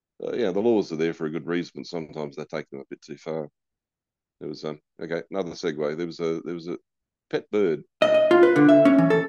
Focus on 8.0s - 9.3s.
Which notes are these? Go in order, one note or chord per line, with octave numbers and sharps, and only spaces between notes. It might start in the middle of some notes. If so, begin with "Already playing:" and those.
D#5
D#5
F4
B4
D3
E5
C#4
E3
A4